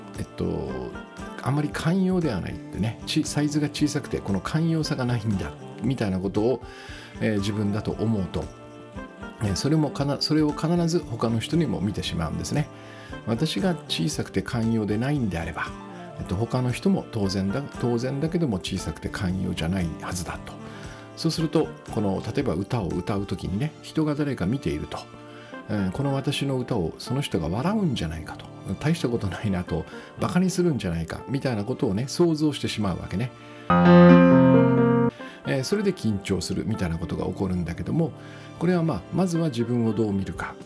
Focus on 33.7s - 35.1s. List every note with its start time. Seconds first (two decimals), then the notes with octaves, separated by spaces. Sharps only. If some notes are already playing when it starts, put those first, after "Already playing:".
Already playing: F2 D#6
33.85 F3
34.09 C4
34.31 C3
34.54 A#3
34.78 A#3